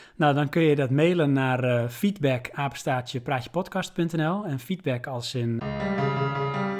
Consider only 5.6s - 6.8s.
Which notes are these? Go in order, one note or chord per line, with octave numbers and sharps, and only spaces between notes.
C#2
G3
C#3
C#3
C#3
G3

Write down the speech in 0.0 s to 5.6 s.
nou dan kun je dat mailen naar eh feedback apenstaartje praatjepodcast.nl en feedback als in